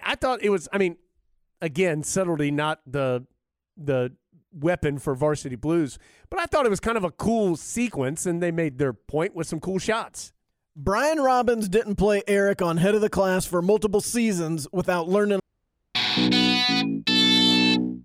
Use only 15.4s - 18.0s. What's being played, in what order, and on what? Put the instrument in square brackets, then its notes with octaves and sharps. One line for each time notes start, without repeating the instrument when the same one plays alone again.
[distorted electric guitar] G#2 B2
[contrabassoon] B1
[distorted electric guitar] B3
[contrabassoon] A1
[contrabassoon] B1 [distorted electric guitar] A4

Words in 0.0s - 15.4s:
I thought it was, I mean, again, subtlety, not the the weapon for varsity blues, but I thought it was kind of a cool sequence, and they made their point with some cool shots. Brian Robbins didn't play Eric on head of the class for multiple seasons without learning